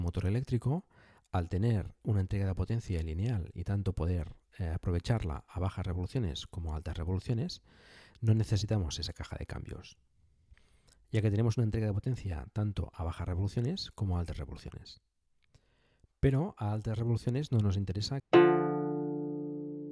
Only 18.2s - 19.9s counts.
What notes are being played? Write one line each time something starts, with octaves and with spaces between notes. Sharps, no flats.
D3 F3 F#5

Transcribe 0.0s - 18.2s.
un motor eléctrico, al tener una entrega de potencia lineal y tanto poder eh, aprovecharla a bajas revoluciones como a altas revoluciones, no necesitamos esa caja de cambios, ya que tenemos una entrega de potencia tanto a bajas revoluciones como a altas revoluciones. Pero a altas revoluciones no nos interesa